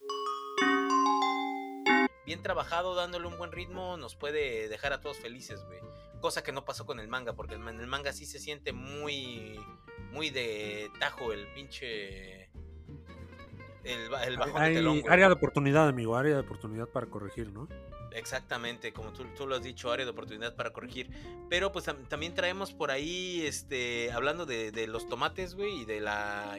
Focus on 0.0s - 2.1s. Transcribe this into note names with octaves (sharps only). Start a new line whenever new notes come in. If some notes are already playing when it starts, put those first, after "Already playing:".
Already playing: C#4 G#4
C#6
D#6
C#4 G4 C#6
C6
G#5
G5
C4 D#4 G4 G#5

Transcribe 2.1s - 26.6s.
bien trabajado, dándole un buen ritmo, nos puede dejar a todos felices, güey. Cosa que no pasó con el manga, porque en el manga sí se siente muy, muy de tajo el pinche... El, bajón de telón, Área de oportunidad, amigo, área de oportunidad para corregir, ¿no? Exactamente, como tú, tú, lo has dicho, área de oportunidad para corregir. Pero pues también traemos por ahí, este, hablando de, los tomates, güey, y de la